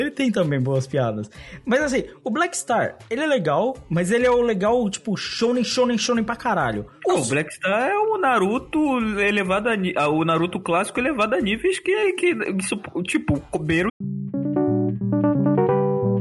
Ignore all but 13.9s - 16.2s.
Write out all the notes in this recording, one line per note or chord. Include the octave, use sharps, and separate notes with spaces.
C#3 G3
C#3 G3 C#4
D4
D4 F#4
A#2 G3
A#2 G3
D4
D4
C#3 G3 C#4
D4
F#4 A#4
C#3 G3 G4 B4
A#2 G3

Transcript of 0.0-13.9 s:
Ele tem também boas piadas. Mas assim, o Black Star, ele é legal, mas ele é o legal, tipo, shonen, shonen, shonen pra caralho. Não, o Black Star é o Naruto elevado a, ni- ah, o Naruto clássico elevado a níveis que, que isso, tipo, comeram